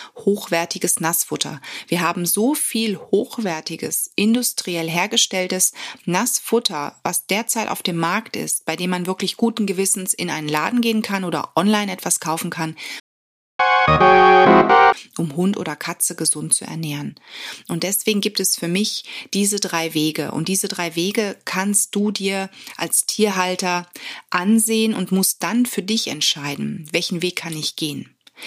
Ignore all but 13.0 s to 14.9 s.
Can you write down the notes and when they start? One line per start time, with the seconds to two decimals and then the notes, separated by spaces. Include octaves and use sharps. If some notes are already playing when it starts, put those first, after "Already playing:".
13.59 C5 F#5 G#5 C#6
13.88 D#2 C#5 D#5 D#6
14.00 F#3 G#4 C#5 G5
14.46 F3 G#3 C4 E4 F#4
14.69 G4 A#4 C5 F#5